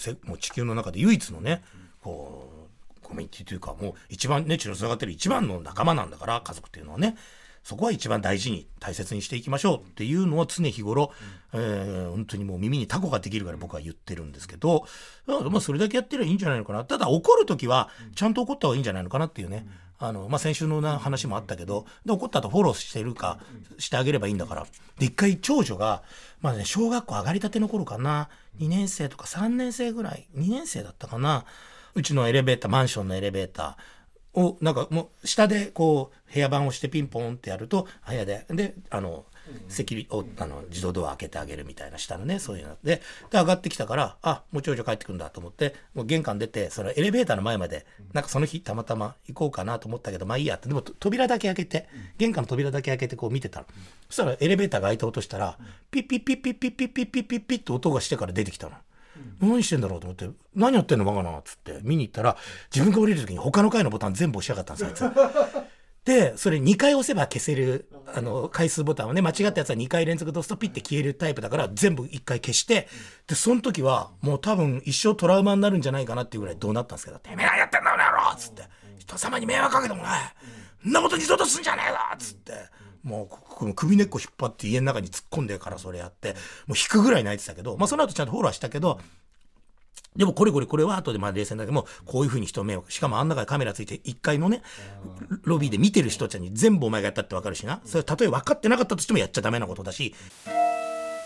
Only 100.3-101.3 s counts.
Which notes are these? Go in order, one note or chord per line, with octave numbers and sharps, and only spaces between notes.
A#3 D#4 E5 F5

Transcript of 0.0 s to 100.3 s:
もう地球の中で唯一のね、こう、コミュニティというか、もう一番ね、血の繋がってる一番の仲間なんだから、家族っていうのはね。そこは一番大事に大切にしていきましょうっていうのを常日頃、えー、本当にもう耳にタコができるから僕は言ってるんですけど、まあそれだけやってればいいんじゃないのかな。ただ怒るときはちゃんと怒った方がいいんじゃないのかなっていうね。あの、まあ先週のな話もあったけど、で怒った後フォローしてるかしてあげればいいんだから。で、一回長女が、まあね、小学校上がりたての頃かな、2年生とか3年生ぐらい、2年生だったかな。うちのエレベーター、マンションのエレベーター、を、なんかもう、下でこう、部屋番をしてピンポンってやると、部屋で、で、あの、セキュリを、あの、自動ドア開けてあげるみたいな下のね、そういうので、で、上がってきたから、あ、もう長女帰ってくるんだと思って、もう玄関出て、そのエレベーターの前まで、なんかその日たまたま行こうかなと思ったけど、まあいいやって、でも扉だけ開けて、玄関の扉だけ開けてこう見てたの。そしたらエレベーターが開いた音したら、ピッピッピッピッピッピッピッピッピッピッって音がしてから出てきたの。何してんだろうと思って、何やってんのバカなっつって見に行ったら、自分が降りる時に他の階のボタン全部押しやがったんですよ、あいつ。で、それ2回押せば消せる、あの、回数ボタンをね、間違ったやつは2回連続で押すとピッて消えるタイプだから、全部1回消して、で、その時は、もう多分一生トラウマになるんじゃないかなっていうぐらいどうなったんですけど、てめえがやってんだ、この野郎つって、人様に迷惑かけてもない。んなこと二度とすんじゃねえぞつって、もう、首根っこ引っ張って家の中に突っ込んでからそれやって、もう引くぐらい泣いてたけど、まあその後ちゃんとフォローしたけど、でもこれこれこれは後でまあ冷静だけども、こういう風に人迷惑、しかもあん中でカメラついて1階のね、ロビーで見てる人たちに全部お前がやったってわかるしな。それたとえ分かってなかったとしてもやっちゃダメなことだし、